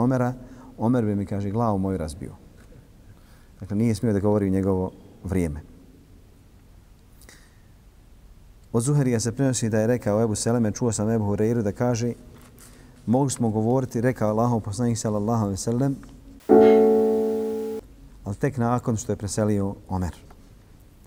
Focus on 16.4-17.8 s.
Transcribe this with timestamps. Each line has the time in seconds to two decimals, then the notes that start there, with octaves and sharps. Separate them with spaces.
16.49 A3 C#4 F#4